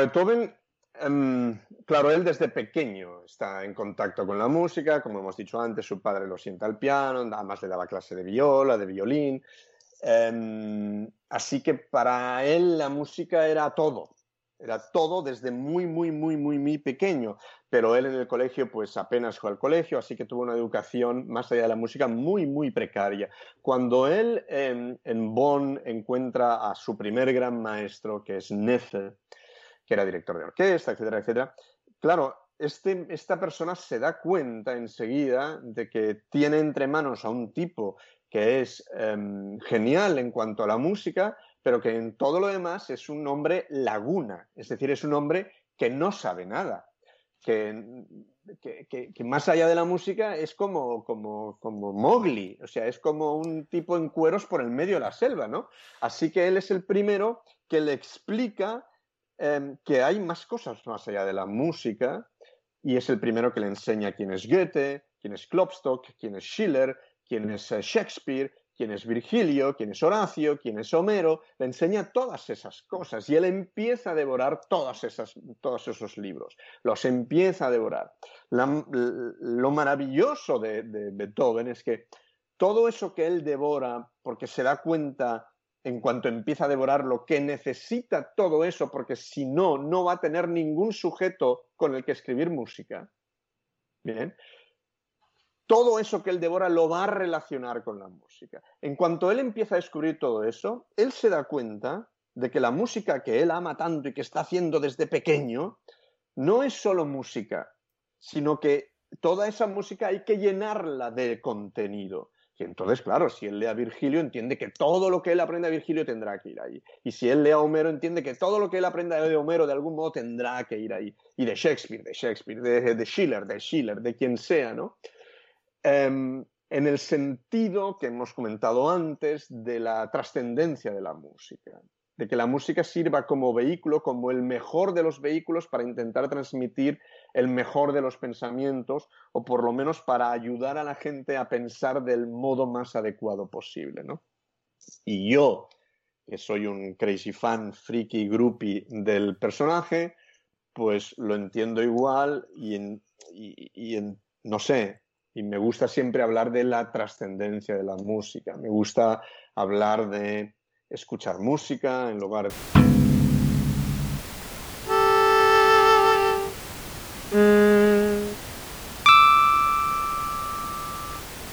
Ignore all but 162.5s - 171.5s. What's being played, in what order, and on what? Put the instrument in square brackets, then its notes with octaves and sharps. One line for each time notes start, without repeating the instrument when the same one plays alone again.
[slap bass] G1 C#2 G#2 B3
[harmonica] G4 A4
[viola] G#3
[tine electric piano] D6 E6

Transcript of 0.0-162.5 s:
Beethoven Em, claro, él desde pequeño está en contacto con la música, como hemos dicho antes, su padre lo sienta al piano, además le daba clase de viola, de violín, em, así que para él la música era todo, era todo desde muy, muy, muy, muy, muy pequeño, pero él en el colegio pues apenas fue al colegio, así que tuvo una educación más allá de la música muy, muy precaria. Cuando él em, en Bonn encuentra a su primer gran maestro, que es Neffe, que era director de orquesta, etcétera, etcétera. Claro, este, esta persona se da cuenta enseguida de que tiene entre manos a un tipo que es em, genial en cuanto a la música, pero que en todo lo demás es un hombre laguna, es decir, es un hombre que no sabe nada, que, que, más allá de la música es como, como, como Mowgli, o sea, es como un tipo en cueros por el medio de la selva, ¿no? Así que él es el primero que le explica Em, que hay más cosas más allá de la música y es el primero que le enseña quién es Goethe, quién es Klopstock, quién es Schiller, quién es eh, Shakespeare, quién es Virgilio, quién es Horacio, quién es Homero, le enseña todas esas cosas y él empieza a devorar todas esas, todos esos libros, los empieza a devorar. lo maravilloso de Beethoven es que todo eso que él devora, porque se da cuenta en cuanto empieza a devorarlo, que necesita todo eso, porque si no, no va a tener ningún sujeto con el que escribir música. Bien. Todo eso que él devora lo va a relacionar con la música. En cuanto él empieza a descubrir todo eso, él se da cuenta de que la música que él ama tanto y que está haciendo desde pequeño no es solo música, sino que toda esa música hay que llenarla de contenido. Y entonces, claro, si él lee a Virgilio, entiende que todo lo que él aprende a Virgilio tendrá que ir ahí. Y si él lee a Homero, entiende que todo lo que él aprenda de Homero de algún modo tendrá que ir ahí. Y de Shakespeare, de Shakespeare, de, Schiller, de Schiller, de quien sea, ¿no? Em, en el sentido que hemos comentado antes de la trascendencia de la música de que la música sirva como vehículo, como el mejor de los vehículos para intentar transmitir el mejor de los pensamientos o por lo menos para ayudar a la gente a pensar del modo más adecuado posible, ¿no? Y yo, que soy un crazy fan, freaky, groupie del personaje, pues lo entiendo igual y, y no sé, y me gusta siempre hablar de la trascendencia de la música, me gusta hablar de escuchar música en lugar